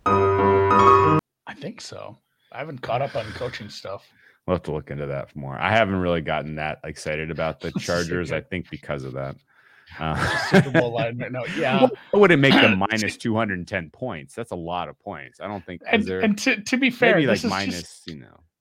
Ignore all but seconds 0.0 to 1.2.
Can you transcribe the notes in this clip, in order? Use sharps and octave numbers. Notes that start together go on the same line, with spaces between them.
G2 D#6
G2
G2 D#6
C#6
D#6
D#3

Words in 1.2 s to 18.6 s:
I think so. I haven't caught up on coaching stuff. We'll have to look into that more. I haven't really gotten that excited about the Chargers. I think because of that. Uh, Super Bowl line, no, yeah. What would it make them minus 210 points? That's a lot of points. I don't think. And, there, and to, to be fair, maybe like minus, just, you know,